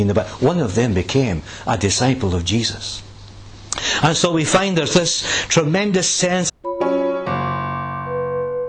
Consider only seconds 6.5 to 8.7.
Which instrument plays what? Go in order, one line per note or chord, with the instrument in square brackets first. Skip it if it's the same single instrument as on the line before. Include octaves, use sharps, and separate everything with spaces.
[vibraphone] F4 C#5 B5
[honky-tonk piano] F#3 C#4
[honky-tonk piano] F#1 [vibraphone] D6
[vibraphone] B4